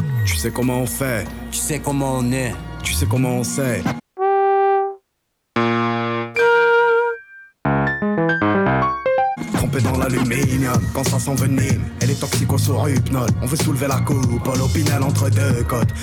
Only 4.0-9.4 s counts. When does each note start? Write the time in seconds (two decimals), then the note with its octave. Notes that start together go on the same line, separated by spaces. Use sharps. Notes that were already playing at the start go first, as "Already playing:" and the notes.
4.20 G4
5.56 A#2
6.36 A#4 G6 D7
7.65 C#2
7.87 A6
8.02 G#3
8.17 E3
8.29 G6
8.41 G#2
8.55 G3
8.66 C2
8.82 C#6
9.06 C5
9.18 G5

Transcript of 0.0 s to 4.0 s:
Tu sais comment on fait, Tu sais comment on est. tu sais comment on sait.